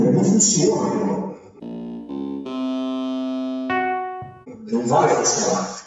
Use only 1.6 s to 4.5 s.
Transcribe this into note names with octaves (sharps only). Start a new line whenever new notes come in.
A#1
C#2
C3
F#4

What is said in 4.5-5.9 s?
Não vai funcionar.